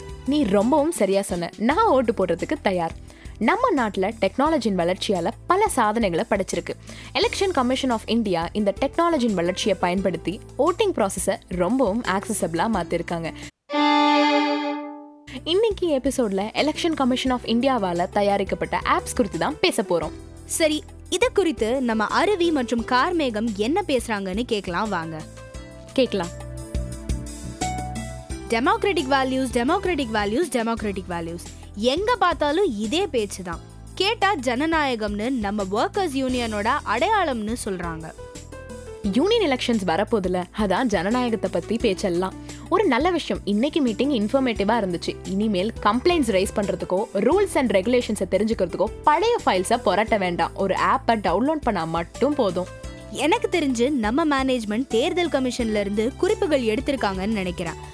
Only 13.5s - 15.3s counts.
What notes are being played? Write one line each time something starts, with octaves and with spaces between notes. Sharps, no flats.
D4 G#4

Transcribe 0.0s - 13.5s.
நீ ரொம்பவும் சரியா சொன்ன. நான் ஓட்டு போடுறதுக்கு தயார். நம்ம நாட்டில் டெக்னாலஜியின் வளர்ச்சியால் பல சாதனைகளை படைச்சிருக்கு. எலெக்ஷன் கமிஷன் ஆஃப் இந்தியா இந்த டெக்னாலஜியின் வளர்ச்சியை பயன்படுத்தி ஓட்டிங் ப்ராசஸை ரொம்பவும் ஆக்சசபிளாக மாற்றிருக்காங்க